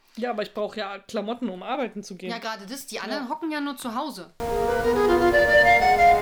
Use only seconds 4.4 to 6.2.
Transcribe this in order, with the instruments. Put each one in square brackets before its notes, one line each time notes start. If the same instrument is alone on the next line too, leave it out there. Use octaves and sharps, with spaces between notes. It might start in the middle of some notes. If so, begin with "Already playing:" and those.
Already playing: [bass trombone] A#3
[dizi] G#4
B4
[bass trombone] B3 [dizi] A#4
[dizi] G#4
F4
F4
[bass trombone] A#3 [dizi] D5
[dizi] D5
F5
[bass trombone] G#3 [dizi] F#5
[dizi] F5